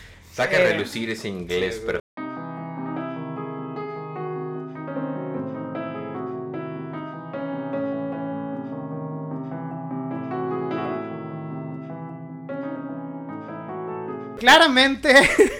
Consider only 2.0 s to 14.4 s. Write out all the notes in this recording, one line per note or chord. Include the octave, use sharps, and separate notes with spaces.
C3 D#4
E3
E3
C3
D#4
C3 E4
D#3
D#3 G#4
C3
C3 G#4
D#3
D#3 F#4
C3
C3
D#3 D#4
C#4
D#3 C4
C3 F#3
A2 C4
E3 D#4
E3 E4
A2 G#4
C3 F#4
D#3
D#3 E4
C3
C3 D#4
E3
E3 C#4
C3
A2 C#4
E3
E3 C#4
A2
C3
D#3
D#3
C3
C3
E3
E3
C3
A2 E4
E3 F#4
E3 G#4
A2 E4
F#4
E4
C3
D#3
D#3
C3
C3
E3
E3
C3
C3 C#4
D#4
E3
C#4
E3
C3
A2 D#4
E3 E4
E3 F#4
A2 A4
C3 G#4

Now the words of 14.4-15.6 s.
Claramente,